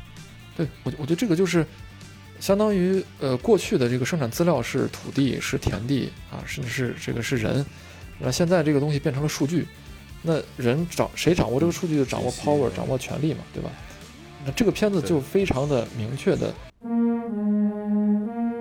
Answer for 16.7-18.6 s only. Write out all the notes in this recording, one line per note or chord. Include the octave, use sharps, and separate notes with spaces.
A#3
G#3
A#3